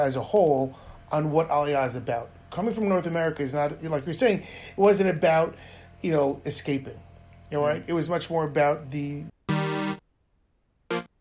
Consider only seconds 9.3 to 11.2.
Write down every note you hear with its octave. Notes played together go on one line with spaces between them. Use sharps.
D#3 G3
F3 A#3